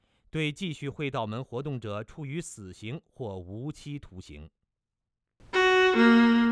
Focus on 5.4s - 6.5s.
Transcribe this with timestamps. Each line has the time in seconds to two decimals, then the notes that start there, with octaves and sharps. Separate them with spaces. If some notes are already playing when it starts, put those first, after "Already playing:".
5.53 F#4
5.96 A#3